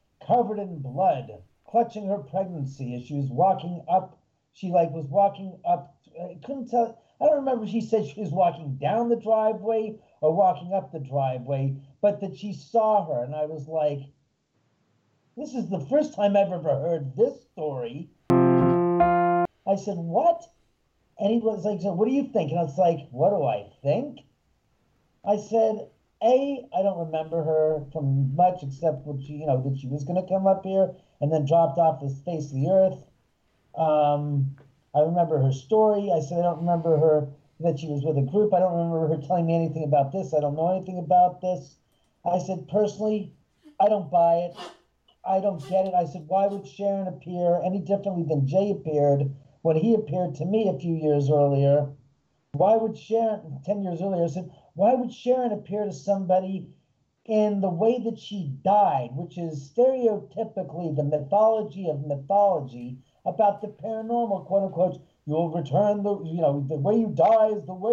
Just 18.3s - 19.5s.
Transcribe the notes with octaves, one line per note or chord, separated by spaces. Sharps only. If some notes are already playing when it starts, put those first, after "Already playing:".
Already playing: C3 F3
F3
F4